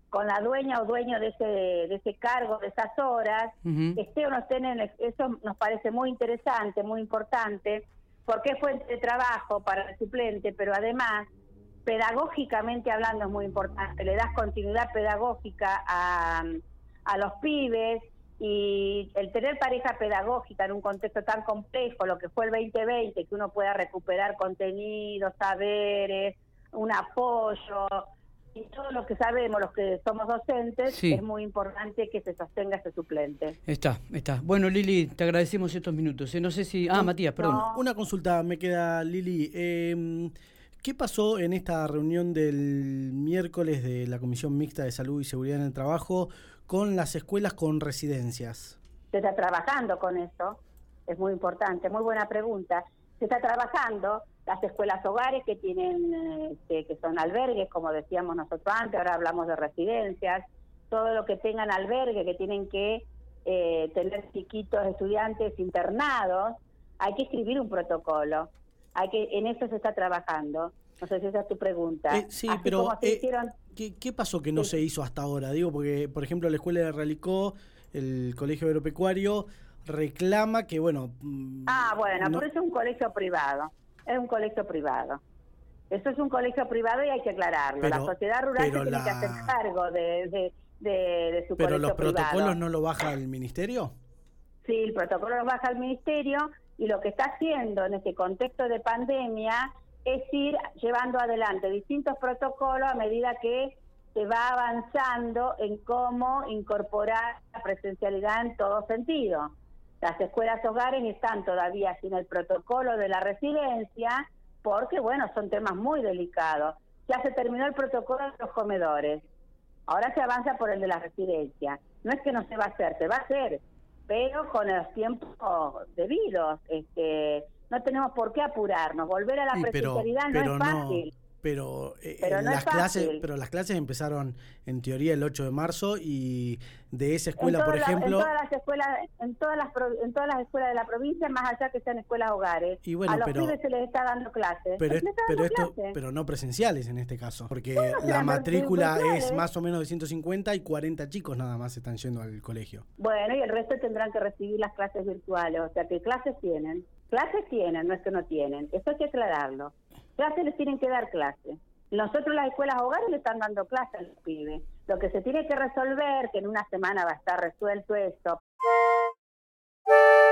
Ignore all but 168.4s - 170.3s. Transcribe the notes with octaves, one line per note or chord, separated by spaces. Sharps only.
A#4 F5 C6
A4 D5 G5